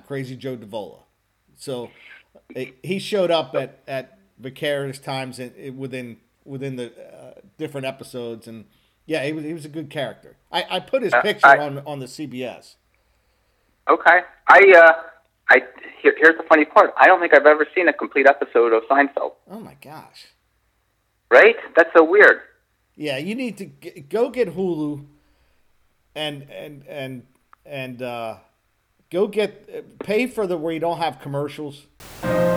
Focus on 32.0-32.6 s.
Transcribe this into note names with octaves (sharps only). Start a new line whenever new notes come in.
C2 A#2 F3 D#4 C5
D#5
C5